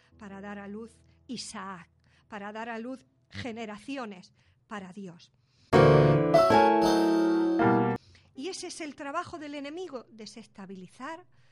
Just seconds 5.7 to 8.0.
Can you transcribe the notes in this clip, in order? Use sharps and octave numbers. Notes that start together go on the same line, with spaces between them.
D2 A#2 D3 E3 A#3 F4 F#4 C5
F#3 C#4 E5 E6
A3 E4 A#4 C#5 G#5
F#3 D#4 C5
B2 G3 A#3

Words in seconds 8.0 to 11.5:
Y ese es el trabajo del enemigo, desestabilizar,